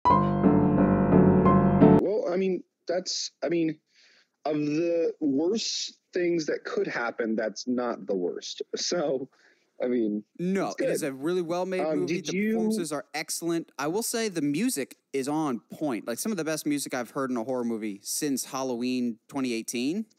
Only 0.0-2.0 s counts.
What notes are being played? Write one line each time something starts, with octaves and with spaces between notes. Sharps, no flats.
B5
G1 C6
F#2 D3 F#3 A3
G1
F#2 D3 F#3 A3
G1 C6
D3 F#3 A3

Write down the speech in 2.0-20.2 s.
Well, I mean, that's I mean, of the worst things that could happen, that's not the worst. So, I mean, No, it is a really well made Um, movie. The you- performances are excellent. I will say the music is on point. Like some of the best music I've heard in a horror movie since Halloween 2018.